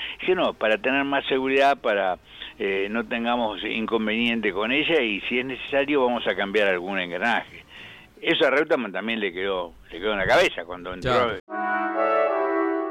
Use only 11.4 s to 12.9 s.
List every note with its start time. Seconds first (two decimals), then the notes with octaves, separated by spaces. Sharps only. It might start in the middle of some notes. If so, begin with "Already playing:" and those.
11.50 G#3 D#4 E4 F#4
11.94 G#4 A4 C#5 D5 E5
12.28 E4 F#4 G4